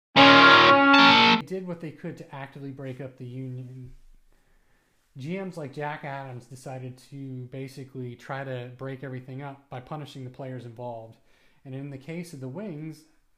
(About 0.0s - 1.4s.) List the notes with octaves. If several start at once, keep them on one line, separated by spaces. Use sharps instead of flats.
A#2 D#3 C#4
A#3 A5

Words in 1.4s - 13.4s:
did what they could to actively break up the union. GMs like Jack Adams decided to basically try to break everything up by punishing the players involved. And in the case of the Wings,